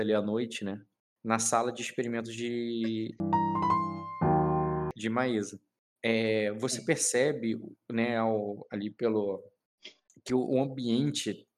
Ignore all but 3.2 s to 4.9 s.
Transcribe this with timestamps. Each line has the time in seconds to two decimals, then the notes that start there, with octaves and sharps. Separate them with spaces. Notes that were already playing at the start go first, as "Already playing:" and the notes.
Already playing: G2 E3
3.33 A#5
3.55 C6
3.62 B5
3.70 C6
4.21 D#2 D#3 F#3